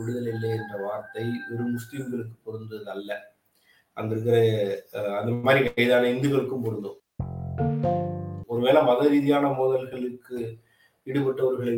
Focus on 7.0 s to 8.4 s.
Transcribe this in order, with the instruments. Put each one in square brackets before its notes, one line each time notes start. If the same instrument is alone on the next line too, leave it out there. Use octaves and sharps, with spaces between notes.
[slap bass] F1
[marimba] D3 [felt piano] A#3 A4 F5
[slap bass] G2 [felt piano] F3 [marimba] C5 F5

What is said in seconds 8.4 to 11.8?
ஒருவேளை மத ரீதியான மோதல்களுக்கு ஈடுபட்டவர்களை